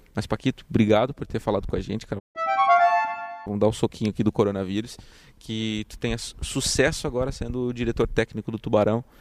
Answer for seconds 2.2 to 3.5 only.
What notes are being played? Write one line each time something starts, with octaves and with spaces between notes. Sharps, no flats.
E5
G5
C#6
F5
A5